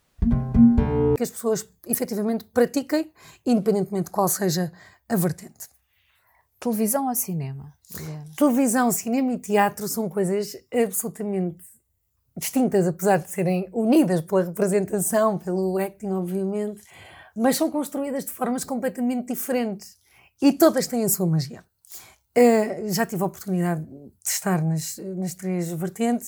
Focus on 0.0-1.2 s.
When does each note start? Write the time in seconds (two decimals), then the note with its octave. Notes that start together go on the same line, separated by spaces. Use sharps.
0.22 A#3
0.31 C3 G#3
0.54 C3 A#3
0.77 D2 G3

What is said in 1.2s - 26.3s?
que as pessoas efetivamente pratiquem, independentemente de qual seja a vertente. Televisão ou cinema? Televisão, cinema e teatro são coisas absolutamente distintas, apesar de serem unidas pela representação, pelo acting, obviamente, mas são construídas de formas completamente diferentes e todas têm a sua magia. Uh, já tive a oportunidade de estar nas, nas três vertentes